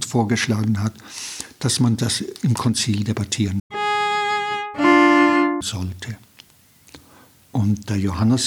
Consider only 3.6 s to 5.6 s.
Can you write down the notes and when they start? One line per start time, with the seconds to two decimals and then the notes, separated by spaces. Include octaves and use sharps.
3.74 G#4
4.76 D4 F4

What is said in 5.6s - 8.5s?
sollte. Und der Johannes